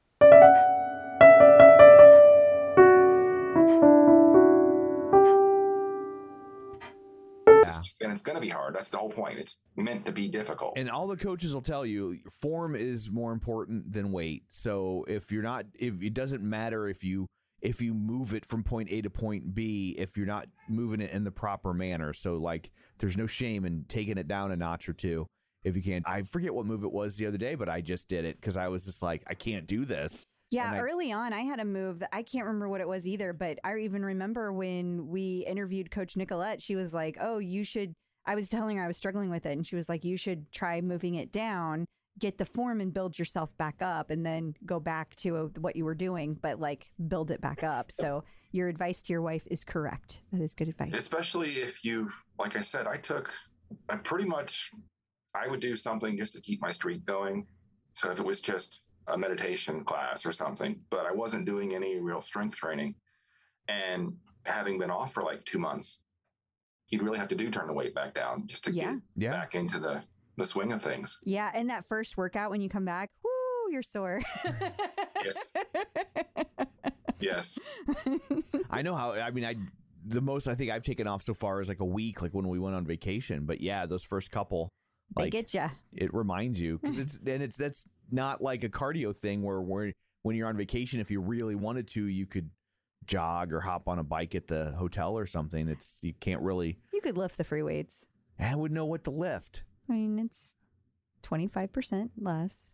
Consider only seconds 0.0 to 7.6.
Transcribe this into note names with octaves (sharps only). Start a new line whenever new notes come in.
D5
E5
F#5
E5
D5
E5
D5
D5
F#4
E4
D4
E4
F#4
G4
A4